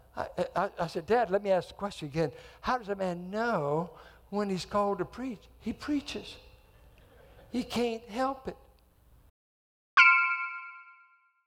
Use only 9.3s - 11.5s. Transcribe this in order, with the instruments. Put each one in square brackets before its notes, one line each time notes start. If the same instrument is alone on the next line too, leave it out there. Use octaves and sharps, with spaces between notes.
[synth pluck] C6 F6 C#7 D7 E7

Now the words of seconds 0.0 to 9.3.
I, I, I, said, Dad, let me ask the question again. How does a man know when he's called to preach? He preaches. He can't help it.